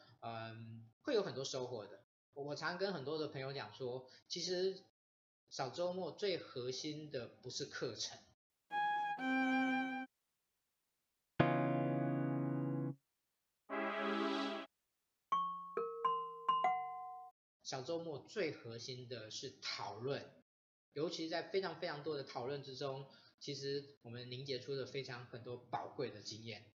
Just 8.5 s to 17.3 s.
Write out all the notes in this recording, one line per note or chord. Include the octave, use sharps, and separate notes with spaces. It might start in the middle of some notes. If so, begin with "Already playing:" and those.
G#5
C4 G5
C#3 E3 B3 C#4 D#4 F4
G#3 C#4 E4 G4 G#4 E5
C#6
A#4
C6
C6
F#5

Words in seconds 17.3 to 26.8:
小周末最核心的是讨论。尤其在非常非常多的讨论之中，其实我们凝结出了非常很多宝贵的经验。